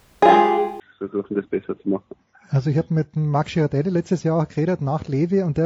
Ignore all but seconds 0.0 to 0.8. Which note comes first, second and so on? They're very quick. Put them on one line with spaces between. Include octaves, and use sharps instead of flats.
G#4 F4 G4 G#3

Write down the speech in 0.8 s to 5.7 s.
versuchen das besser zu machen. Also ich habe mit dem Max Girardelli letztes Jahr auch geredet nach Levi und der